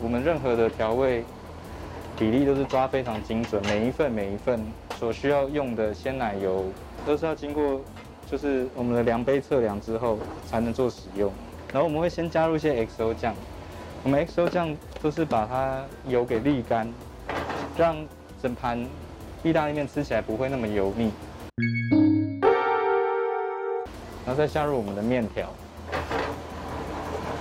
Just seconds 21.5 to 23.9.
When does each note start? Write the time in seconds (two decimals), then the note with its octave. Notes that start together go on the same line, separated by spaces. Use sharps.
21.58 A#2 G#6 C#7
21.91 G#2 C#4 D#4
22.43 G4 A4 A#4 F#5